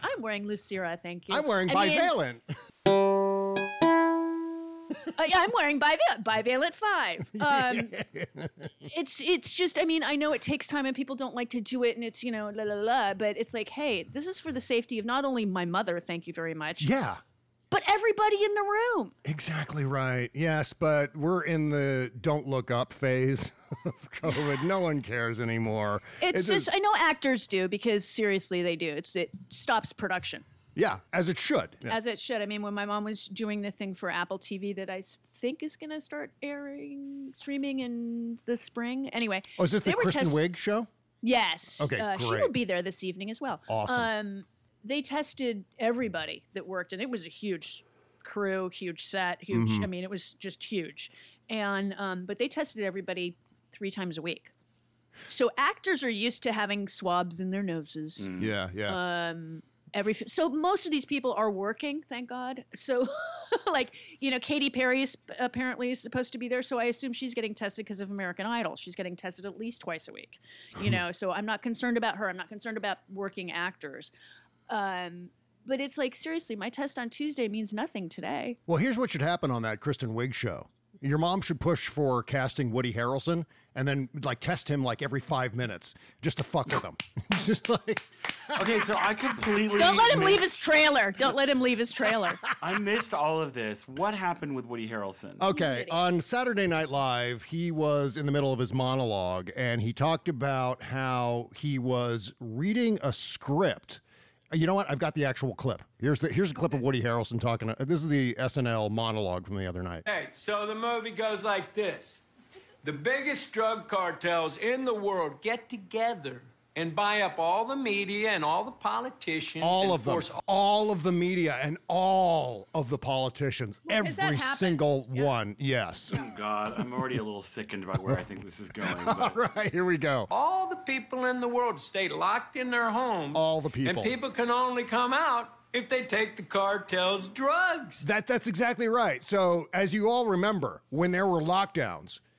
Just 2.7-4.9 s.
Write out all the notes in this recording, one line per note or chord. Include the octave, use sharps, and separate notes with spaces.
G3
G#5
E4